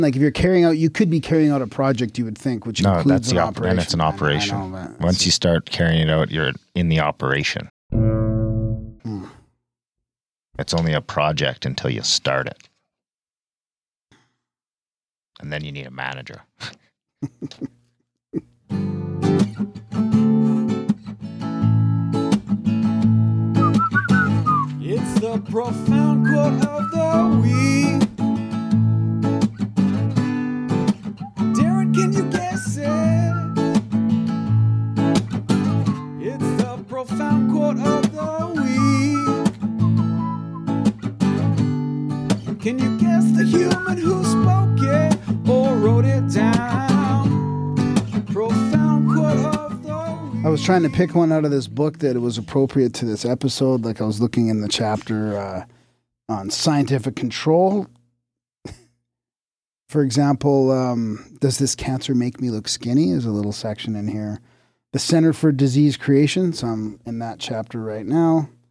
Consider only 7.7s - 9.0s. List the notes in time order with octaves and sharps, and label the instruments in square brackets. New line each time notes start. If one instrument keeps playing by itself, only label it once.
[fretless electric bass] E1 A2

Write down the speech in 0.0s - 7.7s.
Like if you're carrying out, you could be carrying out a project. You would think, which No, includes that's an the op- operation. then it's an I- I operation. know, Once you start carrying it out, you're in the operation.